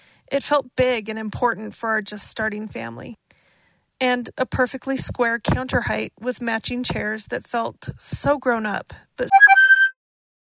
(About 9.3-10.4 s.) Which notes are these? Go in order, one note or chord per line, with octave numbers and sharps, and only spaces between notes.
G5
G#6
G5
G6